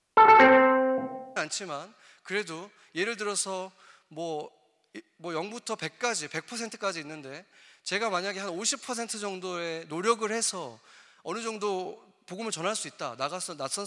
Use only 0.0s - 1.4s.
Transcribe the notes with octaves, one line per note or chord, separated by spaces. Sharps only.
A4
A4
C4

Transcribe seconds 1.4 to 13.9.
않지만 그래도 예를 들어서 뭐, 뭐 0부터 100까지, 100%까지 있는데 제가 만약에 한50% 정도의 노력을 해서 어느 정도 복음을 전할 수 있다. 나가서 낯선